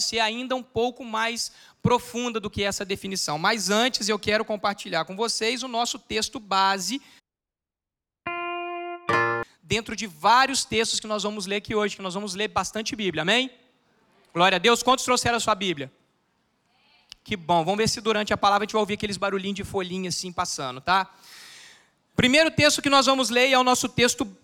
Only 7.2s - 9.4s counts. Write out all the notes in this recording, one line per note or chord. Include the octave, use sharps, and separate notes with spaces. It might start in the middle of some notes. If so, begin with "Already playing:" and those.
F4
A#2 F4 D6 E6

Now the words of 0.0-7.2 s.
ser ainda um pouco mais profunda do que essa definição. Mas antes eu quero compartilhar com vocês o nosso texto base,